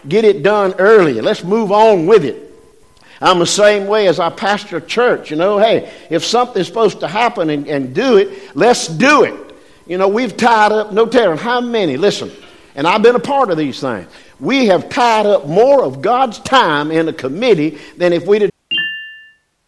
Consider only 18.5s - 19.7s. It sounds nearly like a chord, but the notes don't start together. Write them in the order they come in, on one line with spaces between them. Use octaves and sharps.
F7 G7 A6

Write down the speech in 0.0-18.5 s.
Get it done early. Let's move on with it. I'm the same way as I pastor a church. You know, hey, if something's supposed to happen and, and do it, let's do it. You know, we've tied up, no telling how many, listen, and I've been a part of these things. We have tied up more of God's time in a committee than if we'd have